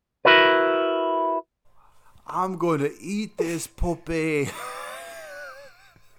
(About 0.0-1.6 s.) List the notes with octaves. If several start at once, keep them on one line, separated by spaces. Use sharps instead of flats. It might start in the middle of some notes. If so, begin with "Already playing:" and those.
E4 F#4 A#4 B4